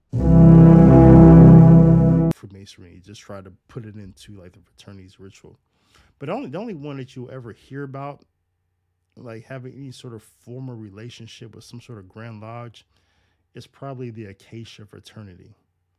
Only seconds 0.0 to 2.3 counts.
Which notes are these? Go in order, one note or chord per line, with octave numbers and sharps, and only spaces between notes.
C2 E3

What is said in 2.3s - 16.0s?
Freemasonry. He just tried to put it into like the fraternity's ritual. But only the only one that you'll ever hear about, like having any sort of formal relationship with some sort of Grand Lodge, is probably the Acacia fraternity.